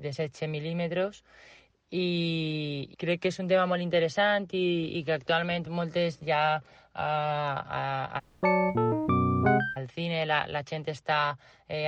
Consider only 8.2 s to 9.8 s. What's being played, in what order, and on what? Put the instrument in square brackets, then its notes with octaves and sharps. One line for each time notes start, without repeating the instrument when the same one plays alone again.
[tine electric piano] F#3 D5 A5 C#7
A#2 A4
D#4
F#2 B2 D6
C3 G#3 F#5
G6